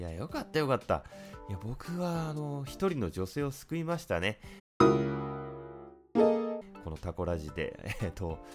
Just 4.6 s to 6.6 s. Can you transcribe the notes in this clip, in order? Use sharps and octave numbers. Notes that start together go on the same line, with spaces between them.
C#2 E4 F#4 A#4 D#6
A#3 G#4 A4 D#5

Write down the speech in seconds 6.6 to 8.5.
このタコラジで、 えっ、と、